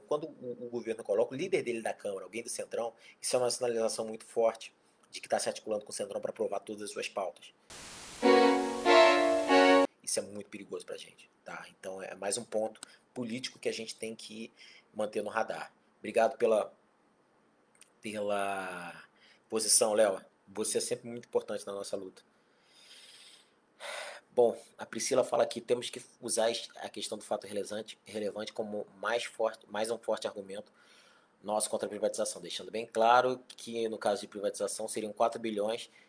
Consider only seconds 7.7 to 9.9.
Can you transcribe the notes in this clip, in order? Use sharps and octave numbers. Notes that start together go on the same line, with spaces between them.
A#3 C#4 F#4 B4
D4 F4 A#4 C#5 E5
C#4 F#4 A#4 C#5 F#5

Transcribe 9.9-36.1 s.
Isso é muito perigoso para a gente. Tá? Então é mais um ponto político que a gente tem que manter no radar. Obrigado pela, pela posição, Léo. Você é sempre muito importante na nossa luta. Bom, a Priscila fala que temos que usar a questão do fato relevante, relevante como mais, forte, mais um forte argumento nosso contra a privatização, deixando bem claro que no caso de privatização seriam 4 bilhões